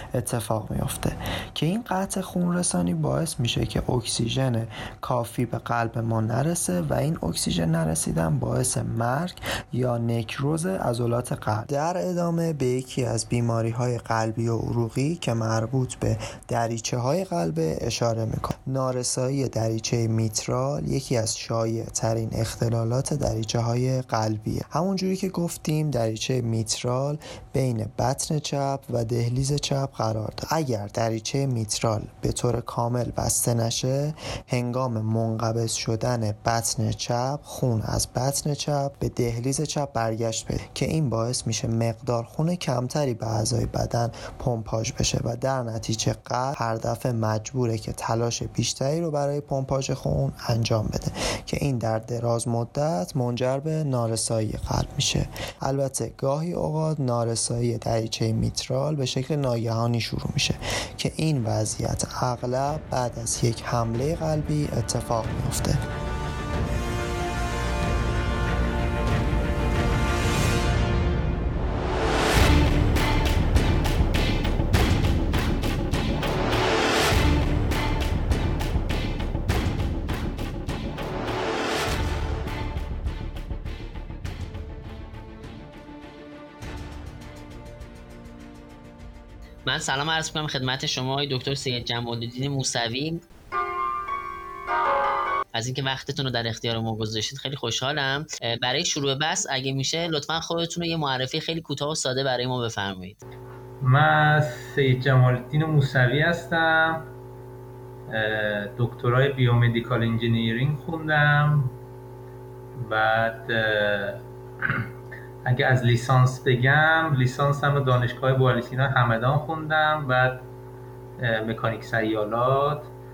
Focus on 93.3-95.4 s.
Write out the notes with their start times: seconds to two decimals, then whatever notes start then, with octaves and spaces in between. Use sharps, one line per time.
93.52 F4 G4
94.08 C#6
94.67 D#4 F4 G4 F5
94.84 A3 B3 C#4 C5
95.04 G4 B5 C6
95.25 C5 F#5 C#6